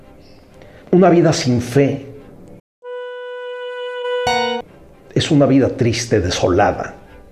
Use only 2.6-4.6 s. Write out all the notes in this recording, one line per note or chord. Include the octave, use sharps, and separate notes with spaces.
B4
B4
A#3 F#5 A#5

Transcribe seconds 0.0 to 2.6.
Una vida sin fe